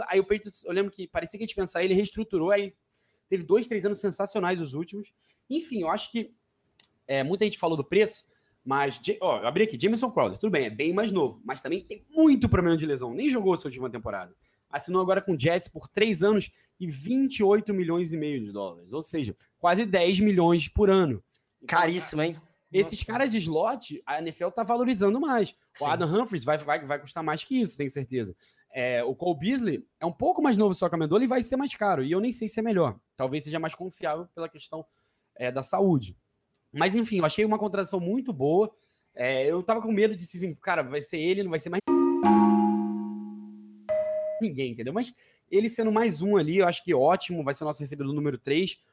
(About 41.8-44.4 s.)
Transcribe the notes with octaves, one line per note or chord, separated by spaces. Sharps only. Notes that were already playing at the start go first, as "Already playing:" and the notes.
C#4 F4
G#3 E4 G#5 A#5
D#5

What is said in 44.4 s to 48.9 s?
ninguém, entendeu? Mas ele sendo mais um ali, eu acho que ótimo, vai ser nosso recebedor número 3.